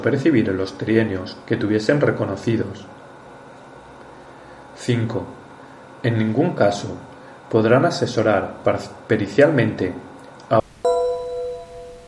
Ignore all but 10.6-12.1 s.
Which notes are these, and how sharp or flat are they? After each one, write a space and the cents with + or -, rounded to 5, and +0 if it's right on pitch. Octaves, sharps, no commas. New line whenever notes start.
B4 +0 F5 -40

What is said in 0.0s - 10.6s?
percibir en los trienios que tuviesen reconocidos. 5. En ningún caso podrán asesorar pericialmente a